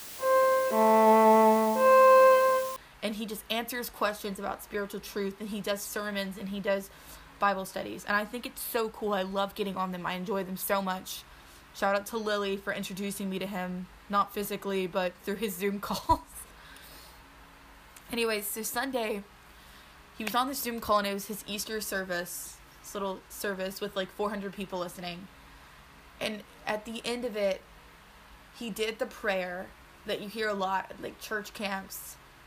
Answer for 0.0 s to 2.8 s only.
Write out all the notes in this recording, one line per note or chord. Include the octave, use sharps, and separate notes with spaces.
C5
A3
C5